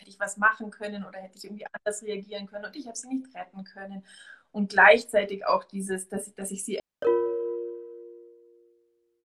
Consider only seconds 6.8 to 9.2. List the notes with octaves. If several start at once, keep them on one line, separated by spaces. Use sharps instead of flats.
F4 A#4 C#5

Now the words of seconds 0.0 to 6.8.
hätte ich was machen können oder hätte ich irgendwie anders reagieren können und ich habe sie nicht retten können. Und gleichzeitig auch dieses, dass ich, dass ich sie